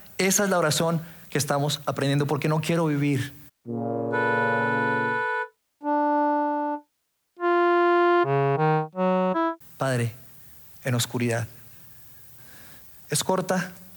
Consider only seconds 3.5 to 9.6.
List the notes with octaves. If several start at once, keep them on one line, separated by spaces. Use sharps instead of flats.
A#2 C#3
A4 B4
D4
F4
C#3
D#3
F#3
E4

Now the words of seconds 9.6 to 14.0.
Padre, en oscuridad. Es corta,